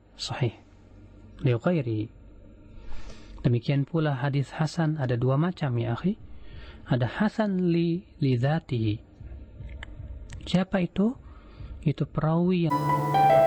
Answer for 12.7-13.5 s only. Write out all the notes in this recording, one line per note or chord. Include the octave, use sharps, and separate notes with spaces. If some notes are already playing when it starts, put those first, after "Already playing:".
Already playing: D3 B5
B5
G5
E5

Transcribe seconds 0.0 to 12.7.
sahih. Li ghairihi. Demikian pula hadis hasan ada dua macam ya akhi. Ada hasan li lidatihi. Siapa itu? itu perawi